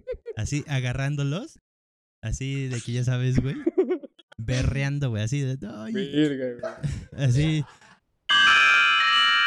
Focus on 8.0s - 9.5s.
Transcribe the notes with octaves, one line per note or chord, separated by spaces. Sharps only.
D6 G6 G#6 C7 F#7 G7
E6 F6 A6 D7 D#7
D6 A#6 F#7
F#7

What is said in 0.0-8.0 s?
así agarrándolos, así de que ya sabes, güey, berreando, güey, así de, "Ay", Verga, güey. así,